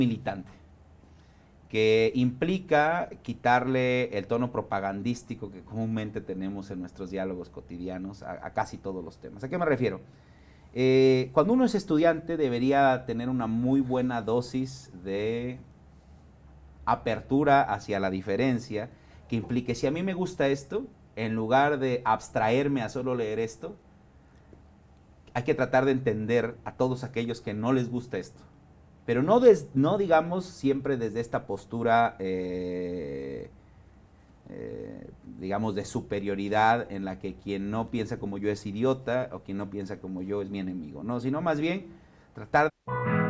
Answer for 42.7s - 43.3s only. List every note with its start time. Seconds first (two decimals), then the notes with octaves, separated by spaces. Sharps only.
42.87 B1 B4
43.04 A2 E3 G#3 B3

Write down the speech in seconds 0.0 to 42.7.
militante que implica quitarle el tono propagandístico que comúnmente tenemos en nuestros diálogos cotidianos a, casi todos los temas. ¿A qué me refiero? Eh, cuando uno es estudiante debería tener una muy buena dosis de apertura hacia la diferencia, que implique, si a mí me gusta esto, en lugar de abstraerme a solo leer esto, hay que tratar de entender a todos aquellos que no les gusta esto pero no, no digamos siempre desde esta postura, eh, eh, digamos, de superioridad en la que quien no piensa como yo es idiota o quien no piensa como yo es mi enemigo, no, sino más bien tratar